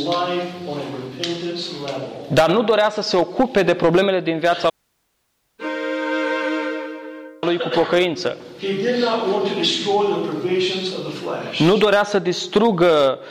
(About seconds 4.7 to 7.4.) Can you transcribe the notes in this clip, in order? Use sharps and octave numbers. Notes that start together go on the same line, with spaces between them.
D#4 A#4 C5